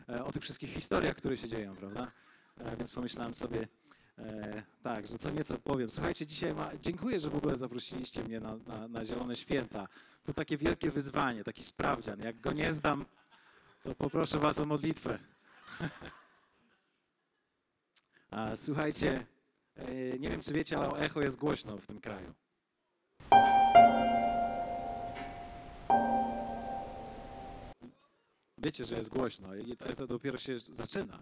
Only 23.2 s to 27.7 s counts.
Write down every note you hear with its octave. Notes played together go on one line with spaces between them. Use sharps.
G5
F5
G5